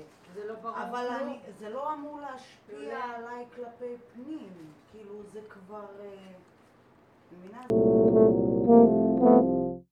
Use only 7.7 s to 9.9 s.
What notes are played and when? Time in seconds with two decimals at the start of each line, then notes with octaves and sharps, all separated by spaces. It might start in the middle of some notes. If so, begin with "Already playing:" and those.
Already playing: C2 A#2 F#3 A3
8.11 A3
8.66 C2 C3 F3 A3 A#3
9.20 A3 B3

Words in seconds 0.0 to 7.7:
זה לא ברור. אבל. אני, זה לא אמור להשפיע עליי כלפי פנים. כאילו זה כבר... אה, מבינה?